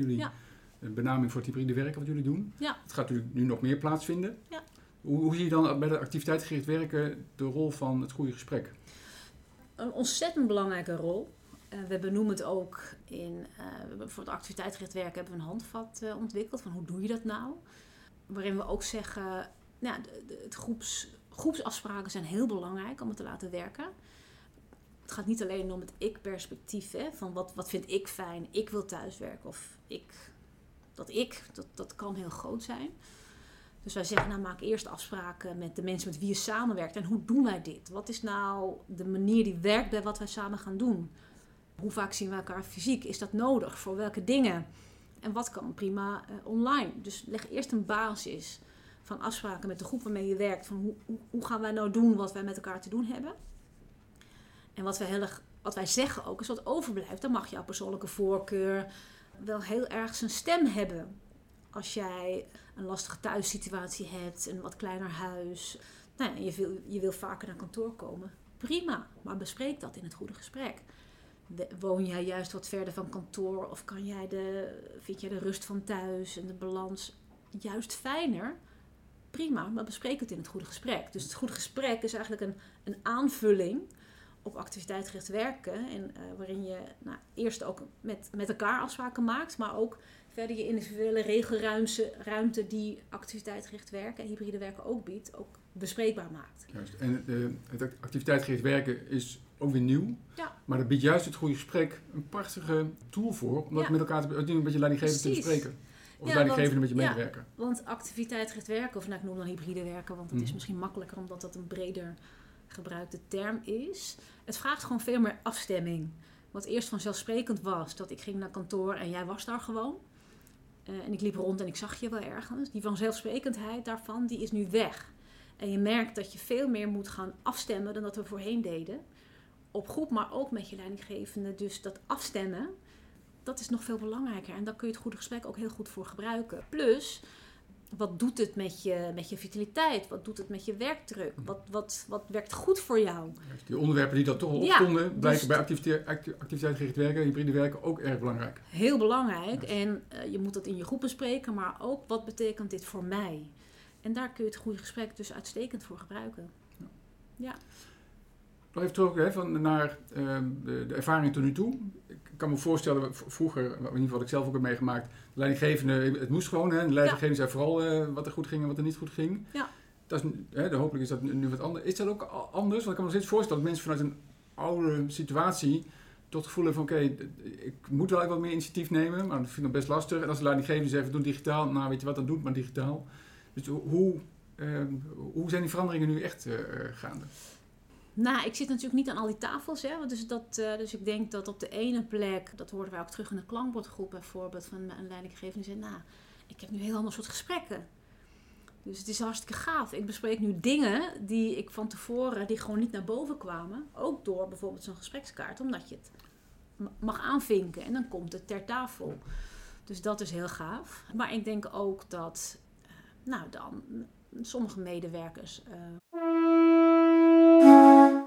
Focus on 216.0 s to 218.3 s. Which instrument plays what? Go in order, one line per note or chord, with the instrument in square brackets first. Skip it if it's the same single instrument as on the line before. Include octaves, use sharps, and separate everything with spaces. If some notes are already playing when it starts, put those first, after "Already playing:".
[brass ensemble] E4
[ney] C#4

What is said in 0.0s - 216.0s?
Jullie ja. benaming voor het hybride werken wat jullie doen. Ja. Het gaat natuurlijk nu nog meer plaatsvinden. Ja. Hoe, hoe zie je dan bij de activiteitsgericht werken de rol van het goede gesprek? Een ontzettend belangrijke rol. Uh, we benoemen het ook in, uh, voor het activiteitsgericht werken hebben we een handvat uh, ontwikkeld van hoe doe je dat nou? Waarin we ook zeggen, nou, de, de, het groeps, groepsafspraken zijn heel belangrijk om het te laten werken. Het gaat niet alleen om het ik-perspectief, van wat, wat vind ik fijn, ik wil thuiswerken of ik, dat ik, dat, dat kan heel groot zijn. Dus wij zeggen, nou maak eerst afspraken met de mensen met wie je samenwerkt. En hoe doen wij dit? Wat is nou de manier die werkt bij wat wij samen gaan doen? Hoe vaak zien we elkaar fysiek? Is dat nodig? Voor welke dingen? En wat kan prima uh, online. Dus leg eerst een basis van afspraken met de groep waarmee je werkt. Van hoe, hoe, hoe, gaan wij nou doen wat wij met elkaar te doen hebben. En wat wij, heel wat wij zeggen ook is wat overblijft. Dan mag jouw persoonlijke voorkeur wel heel erg zijn stem hebben. Als jij een lastige thuissituatie hebt, een wat kleiner huis. Nou ja, je, wil, je wil vaker naar kantoor komen. Prima, maar bespreek dat in het goede gesprek woon jij juist wat verder van kantoor of kan jij de, vind jij de rust van thuis en de balans juist fijner? Prima, maar bespreek het in het goede gesprek. Dus het goede gesprek is eigenlijk een, een aanvulling op activiteitsgericht werken. En, uh, waarin je nou, eerst ook met, met elkaar afspraken maakt, maar ook verder je individuele regelruimte ruimte die activiteitsgericht werken en hybride werken ook biedt, ook bespreekbaar maakt. Juist. En uh, het activiteitsgericht werken is ook weer nieuw. Ja. Maar dat biedt juist het goede gesprek een prachtige tool voor. Om dat met elkaar te, een beetje leidinggevend te bespreken. Of ja, leidinggevende met je medewerker. Ja, want activiteitsgericht werken, of nou, ik noem dan hybride werken, want het is mhm. misschien makkelijker omdat dat een breder gebruikte term is. Het vraagt gewoon veel meer afstemming. Wat eerst vanzelfsprekend was, dat ik ging naar kantoor en jij was daar gewoon. Uh, en ik liep rond en ik zag je wel ergens. Die vanzelfsprekendheid daarvan, die is nu weg. En je merkt dat je veel meer moet gaan afstemmen dan dat we voorheen deden op groep, maar ook met je leidinggevende. Dus dat afstemmen, dat is nog veel belangrijker. En daar kun je het goede gesprek ook heel goed voor gebruiken. Plus, wat doet het met je, met je vitaliteit? Wat doet het met je werkdruk? Wat, wat, wat werkt goed voor jou? Die onderwerpen die dat toch al opstonden, ja, blijken dus bij activiteit, gericht werken, hybride werken ook erg belangrijk. Heel belangrijk. En uh, je moet dat in je groep bespreken, maar ook wat betekent dit voor mij? En daar kun je het goede gesprek dus uitstekend voor gebruiken. ja. ja. Nog even terug hè, van, naar uh, de, de, ervaring tot nu toe. Ik kan me voorstellen, vroeger, in ieder geval ik zelf ook heb meegemaakt, de leidinggevende, het moest gewoon. Hè, de leidinggevende zei vooral uh, wat er goed ging en wat er niet goed ging. Ja. Dat is, hè, hopelijk is dat nu wat anders. Is dat ook anders? Want ik kan me steeds voorstellen dat mensen vanuit een oude situatie tot het gevoel hebben van oké, ik moet wel even wat meer initiatief nemen, maar dat vind ik best lastig. En als de leidinggevende zegt, doen digitaal, nou weet je wat, dan doet maar digitaal. Dus hoe, uh, hoe zijn die veranderingen nu echt uh, gaande? Nou, ik zit natuurlijk niet aan al die tafels. Hè, dus, dat, uh, dus ik denk dat op de ene plek, dat hoorden wij ook terug in de klankbordgroep bijvoorbeeld, van een leidinggevende zei, nou, ik heb nu heel ander soort gesprekken. Dus het is hartstikke gaaf. Ik bespreek nu dingen die ik van tevoren, die gewoon niet naar boven kwamen. Ook door bijvoorbeeld zo'n gesprekskaart, omdat je het mag aanvinken en dan komt het ter tafel. Dus dat is heel gaaf. Maar ik denk ook dat, uh, nou dan, sommige medewerkers uh,